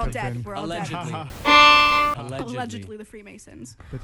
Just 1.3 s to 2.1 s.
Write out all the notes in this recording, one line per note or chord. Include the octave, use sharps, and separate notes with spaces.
D4 C6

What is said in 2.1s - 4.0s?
allegedly. Allegedly the Freemasons. But